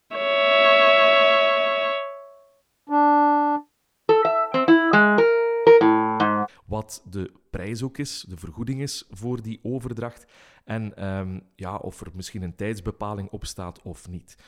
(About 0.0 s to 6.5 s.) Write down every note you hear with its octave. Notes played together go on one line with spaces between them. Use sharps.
C#5 E5
D4
A4
E5
C4
E4
G#3
A#4
A#4
A2
G#2